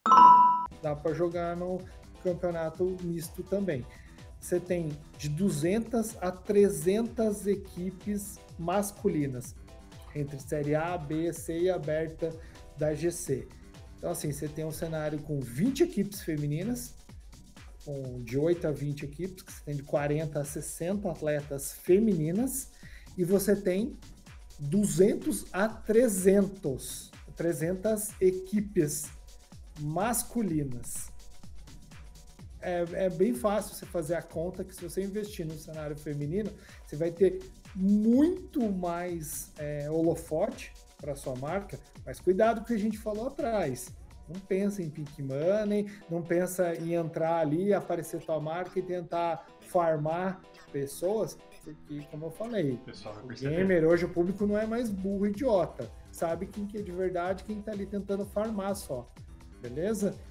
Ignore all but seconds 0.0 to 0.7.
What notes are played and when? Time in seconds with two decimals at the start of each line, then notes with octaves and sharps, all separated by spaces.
0.06 E6
0.11 C6
0.17 B5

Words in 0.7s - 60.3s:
dá para jogar no campeonato misto também. Você tem de 200 a 300 equipes masculinas, entre Série A, B, C e aberta da GC. Então, assim, você tem um cenário com 20 equipes femininas, com de 8 a 20 equipes, que você tem de 40 a 60 atletas femininas, e você tem 200 a 300, 300 equipes masculinas é, é bem fácil você fazer a conta que se você investir no cenário feminino, você vai ter muito mais é, holofote para sua marca, mas cuidado com o que a gente falou atrás. Não pensa em pink money, não pensa em entrar ali, aparecer tua marca e tentar farmar pessoas, porque, como eu falei, o, gamer hoje, o público não é mais burro idiota. Sabe quem que é de verdade, quem está ali tentando farmar só. Beleza?